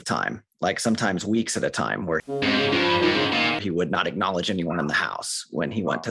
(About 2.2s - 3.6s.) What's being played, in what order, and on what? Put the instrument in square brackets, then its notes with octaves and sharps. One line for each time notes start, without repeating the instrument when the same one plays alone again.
[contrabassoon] C#3
[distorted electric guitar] G#2 [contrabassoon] C3
[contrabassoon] C#3
[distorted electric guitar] G2 [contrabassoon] F3
[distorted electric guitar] G#2 [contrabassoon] D#3
[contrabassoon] C#3
D#3
[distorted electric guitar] A#2